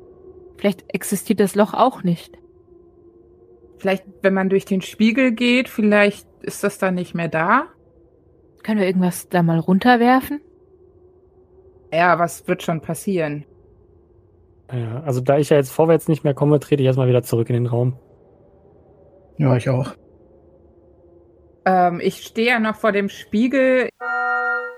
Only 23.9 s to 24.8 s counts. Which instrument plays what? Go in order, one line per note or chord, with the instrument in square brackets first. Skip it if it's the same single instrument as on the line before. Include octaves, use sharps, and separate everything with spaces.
[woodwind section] B3 F#5 A#5 D#6 F6